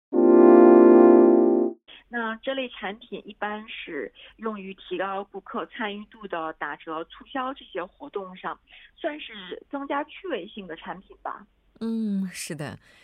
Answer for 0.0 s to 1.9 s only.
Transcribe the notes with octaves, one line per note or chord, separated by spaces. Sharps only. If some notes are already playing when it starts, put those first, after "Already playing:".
A#3 C4 D4 E4 F4 G4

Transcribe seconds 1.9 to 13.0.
那这类产品一般是用于提高顾客参与度的打折促销这些活动上，算是增加趣味性的产品吧。嗯，是的，